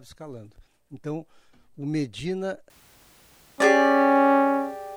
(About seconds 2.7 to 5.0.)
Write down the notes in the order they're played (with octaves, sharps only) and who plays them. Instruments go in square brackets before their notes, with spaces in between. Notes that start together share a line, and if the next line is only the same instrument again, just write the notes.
[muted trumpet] C#4 [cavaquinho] G4 G#4 D5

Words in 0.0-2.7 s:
escalando. Então, o Medina.